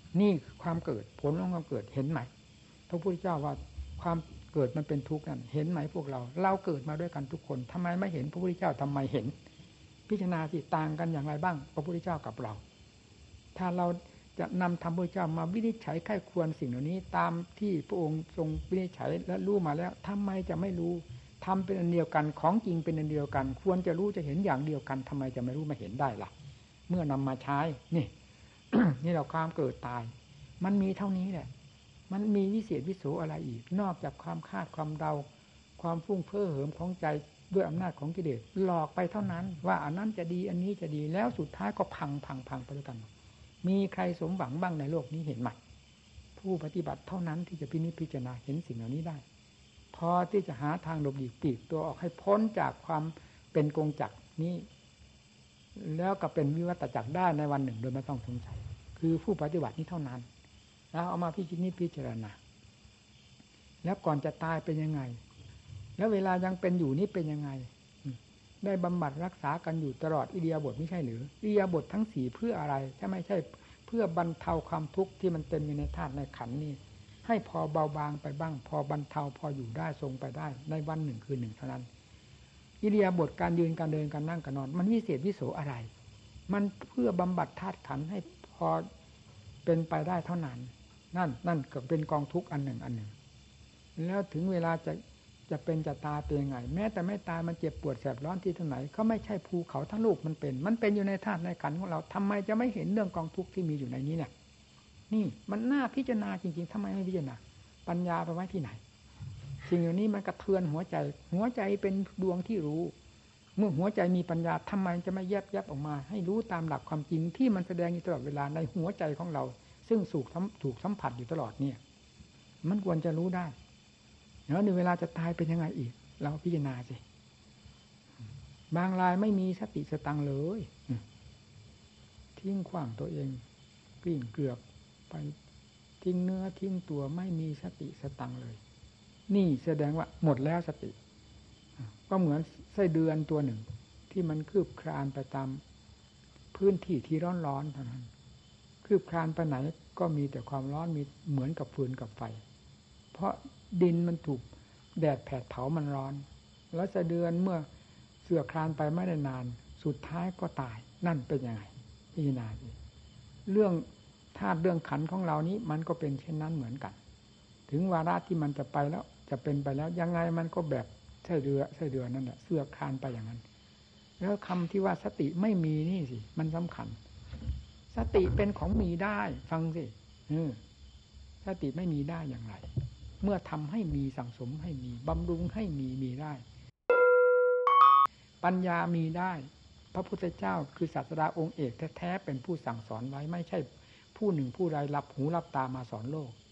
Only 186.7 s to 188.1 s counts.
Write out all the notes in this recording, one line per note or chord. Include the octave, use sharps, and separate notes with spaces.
B4
C#6
D#6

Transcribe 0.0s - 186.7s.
นี่ความเกิดผลของความเกิดเห็นไหมพระพุทธเจ้าว่าความกิดมันเป็นทุกข์นั่นเห็นไหมพวกเรา เราเกิดมาด้วยกันทุกคนทำไมไม่เห็นพระพุทธเจ้าทำไมเห็นพิจารณาสิต่างกันอย่างไรบ้าง พระพุทธเจ้ากับเราถ้าเราจะนำธรรมพระเจ้ามาวินิจฉัยไข้ควรสิ่งเหล่านี้ ตามที่พระองค์ทรงวินิจฉัยและรู้มาแล้วทำไมจะไม่รู้ทำเป็นอันเดียวกันของจริงเป็นอันเดียวกัน ควรจะรู้จะเห็นอย่างเดียวกันทำไมจะไม่รู้มาเห็นได้ล่ะเมื่อนำมาใช้นี่นี่เราความเกิดตายมันมีเท่านี้แหละมันมีวิเศษวิโสอะไรอีก นอกจากความคาดความเดาความฟุ้งเฟ้อเหิมของใจด้วยอำนาจของกิเลสหลอกไปเท่านั้น ว่าอันนั้นจะดีอันนี้จะดีแล้วสุดท้ายก็พังพังพังไปด้วยกันมีใครสมหวังบ้างในโลกนี้เห็นไหมผู้ปฏิบัติเท่านั้นที่จะพินิจพิจารณาเห็นสิ่งเหล่านี้ได้พอที่จะหาทางหลบหลีกปีกตัวออกให้พ้นจากความเป็นกงจักนี้แล้วก็เป็นวิวัตจักรได้ในวันหนึ่งโดยไม่ต้องสงสัยคือผู้ปฏิบัตินี้เท่านั้นแล้วเอามาพิจิตรพิจารณาแล้วก่อนจะตายเป็นยังไงแล้วเวลายังเป็นอยู่นี่เป็นยังไงได้บำบัดรักษากันอยู่ตลอดอิเดียบทไม่ใช่หรืออิเดียบททั้งสี่เพื่ออะไรถ้าไม่ใช่เพื่อบรรเทาความทุกข์ที่มันเต็มอยู่ในธาตุในขันนี้ให้พอเบาบางไปบ้าง พอบรรเทาพออยู่ได้ทรงไปได้ในวันหนึ่งคืนหนึ่งเท่านั้นอิเดียบทการยืนการเดินการนั่งการนอน มันวิเศษวิโสอะไรมันเพื่อบำบัดธาตุขันให้พอเป็นไปได้เท่านั้นนั่นนั่นก็เป็นกองทุกข์อันหนึ่งอันหนึ่งแล้วถึงเวลาจะจะเป็นจะตายเป็นยังไง แม้แต่ไม่ตายมันเจ็บปวดแสบร้อนที่เท่ไหนก็ไม่ใช่ภูเขาทั้งลูกมันเป็น มันเป็นอยู่ในธาตุในขันของเราทำไมจะไม่เห็นเรื่องกองทุกข์ที่มีอยู่ในนี้เนี่ยนี่มันน่าพิจารณาจริงๆทำไมไม่พิจารณาปัญญาไปไว้ที่ไหนสิ่งเหล่านี้มันกระเทือนหัวใจหัวใจเป็นดวงที่รู้เมื่อหัวใจมีปัญญาทำไมจะไม่แยบแยบออกมา ให้รู้ตามหลักความจริงที่มันแสดงอยู่ตลอดเวลาในหัวใจของเราซึ่งสูกถูกสัมผัสอยู่ตลอดเนี่ยมันควรจะรู้ได้แล้วในเวลาจะตายเป็นยังไงอีก เราพิจารณาสิบางรายไม่มีสติสตังเลยทิ้งขว้างตัวเองกลิ่งเกลือบไปทิ้งเนื้อทิ้งตัวไม่มีสติสตังเลยนี่แสดงว่าหมดแล้วสติก็เหมือนไส้เดือนตัวหนึ่งที่มันคืบคลานไปตามพื้นที่ที่ร้อนร้อนเท่านั้นคืบคลานไปไหนก็มีแต่ความร้อนมีเหมือนกับฟืนกับไฟเพราะดินมันถูกแดดแผดเผามันร้อนแล้วจะเดือนเมื่อเสื่อคลานไปไม่ได้นานสุดท้ายก็ตายนั่นเป็นยังไงพิจารณาดิเรื่องธาตุเรื่องขันของเรานี้มันก็เป็นเช่นนั้นเหมือนกันถึงวาระที่มันจะไปแล้วจะเป็นไปแล้วยังไงมันก็แบบใช่เรือใช่เรือนั่นแหละเสื่อคลานไปอย่างนั้นแล้วคำที่ว่าสติไม่มีนี่สิมันสำคัญสติเป็นของมีได้ ฟังสิสติไม่มีได้อย่างไรเมื่อทำให้มีสั่งสมให้มีบำรุงให้มีมีได้